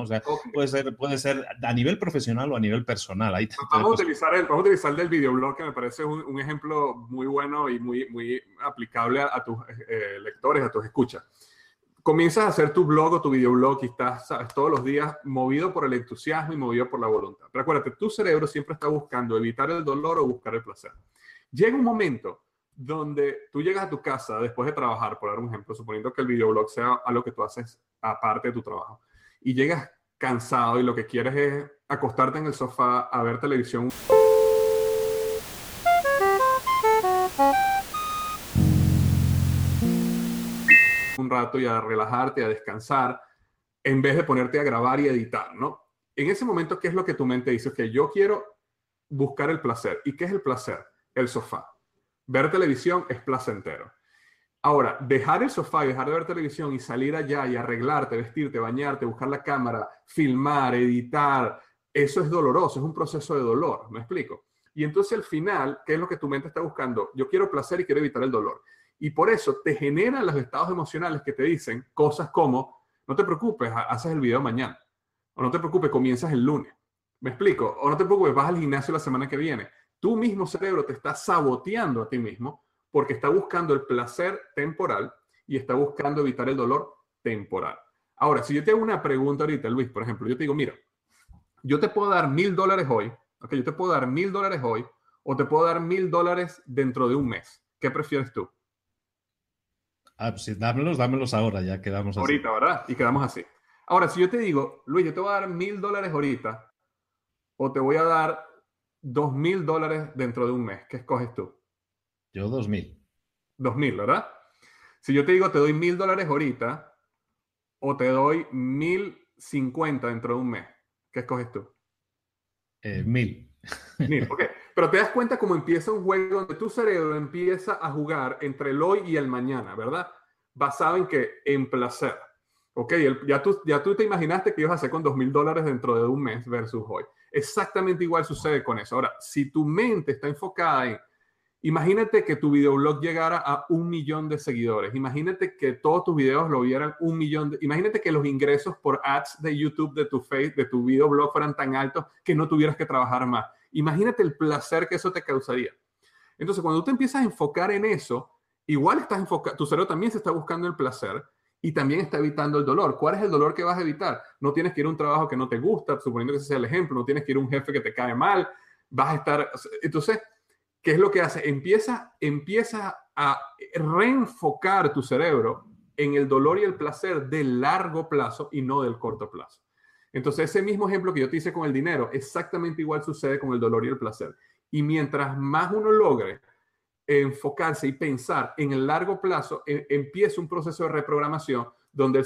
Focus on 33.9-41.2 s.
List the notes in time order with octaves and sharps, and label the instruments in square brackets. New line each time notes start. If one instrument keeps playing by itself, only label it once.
[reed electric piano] A4 C5
[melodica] F5
C#5
G4
C5
C6
A4
F#4
C#4
G5
D#6
[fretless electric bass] F1 G#2 D#3
F3 A#3
[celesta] A#6 C7 E7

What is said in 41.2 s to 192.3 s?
un rato y a relajarte, a descansar, en vez de ponerte a grabar y editar, ¿no? En ese momento, ¿qué es lo que tu mente dice? Que yo quiero buscar el placer. ¿Y qué es el placer? El sofá. Ver televisión es placentero. Ahora, dejar el sofá y dejar de ver televisión y salir allá y arreglarte, vestirte, bañarte, buscar la cámara, filmar, editar, eso es doloroso, es un proceso de dolor, ¿me explico? Y entonces al final, ¿qué es lo que tu mente está buscando? Yo quiero placer y quiero evitar el dolor. Y por eso te generan los estados emocionales que te dicen cosas como, no te preocupes, haces el video mañana. O no te preocupes, comienzas el lunes. ¿Me explico? O no te preocupes, vas al gimnasio la semana que viene. Tu mismo cerebro te está saboteando a ti mismo porque está buscando el placer temporal y está buscando evitar el dolor temporal. Ahora, si yo te hago una pregunta ahorita, Luis, por ejemplo, yo te digo, mira, yo te puedo dar mil dólares hoy, ok, yo te puedo dar mil dólares hoy o te puedo dar mil dólares dentro de un mes. ¿Qué prefieres tú? Ah, sí, dámelos, dámelos ahora, ya quedamos así. Ahorita, ¿verdad? Y quedamos así. Ahora, si yo te digo, Luis, yo te voy a dar mil dólares ahorita o te voy a dar dos mil dólares dentro de un mes, ¿qué escoges tú? Yo 2.000. 2.000, ¿verdad? Si yo te digo te doy 1.000 dólares ahorita o te doy 1.050 dentro de un mes, ¿qué escoges tú? Eh, 1.000. ok. Pero te das cuenta cómo empieza un juego donde tu cerebro empieza a jugar entre el hoy y el mañana, ¿verdad? Basado en que en placer. Ok, ya, tú, ya tú te imaginaste que ibas a hacer con 2.000 dólares dentro de un mes versus hoy. Exactamente igual sucede con eso. Ahora, si tu mente está enfocada en Imagínate que tu videoblog llegara a un millón de seguidores. Imagínate que todos tus videos lo vieran un millón de... Imagínate que los ingresos por ads de YouTube de tu face, de tu videoblog fueran tan altos que no tuvieras que trabajar más. Imagínate el placer que eso te causaría. Entonces, cuando tú te empiezas a enfocar en eso, igual estás enfocando, tu cerebro también se está buscando el placer y también está evitando el dolor. ¿Cuál es el dolor que vas a evitar? No tienes que ir a un trabajo que no te gusta, suponiendo que ese sea el ejemplo, no tienes que ir a un jefe que te cae mal, vas a estar... Entonces, ¿qué es lo que hace? Empieza, empieza a reenfocar tu cerebro en el dolor y el placer del largo plazo y no del corto plazo. Entonces, ese mismo ejemplo que yo te hice con el dinero, exactamente igual sucede con el dolor y el placer. Y mientras más uno logre enfocarse y pensar en el largo plazo, e, empieza un proceso de reprogramación donde el